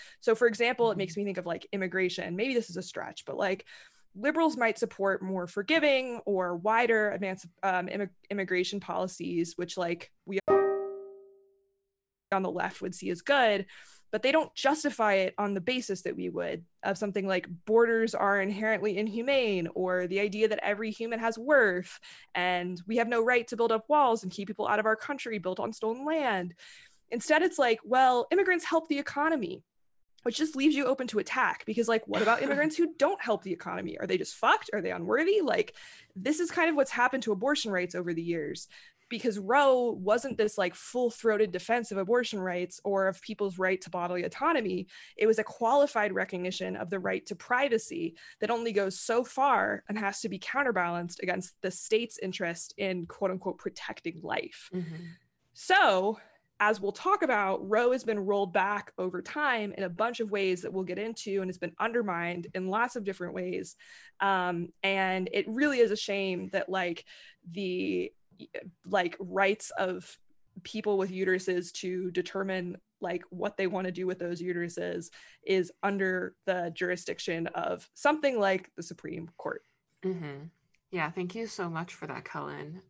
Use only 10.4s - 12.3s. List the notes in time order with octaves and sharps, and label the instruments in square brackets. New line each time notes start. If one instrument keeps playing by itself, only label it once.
[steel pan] G4 D#5